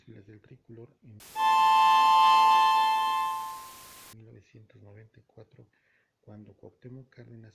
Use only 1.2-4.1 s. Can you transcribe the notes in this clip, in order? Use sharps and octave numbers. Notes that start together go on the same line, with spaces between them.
A5 C6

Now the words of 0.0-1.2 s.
filas del tricolor en